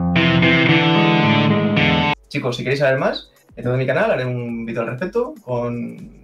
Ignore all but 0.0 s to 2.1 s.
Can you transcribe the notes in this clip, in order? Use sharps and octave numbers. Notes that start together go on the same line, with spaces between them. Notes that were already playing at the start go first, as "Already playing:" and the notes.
Already playing: F2
C3 E3
C3 E3
D3 E3
G#3
A2
G#3
E2 D3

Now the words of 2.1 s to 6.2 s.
Chicos, si queréis saber más, entrad en mi canal, haré un vídeo al respecto con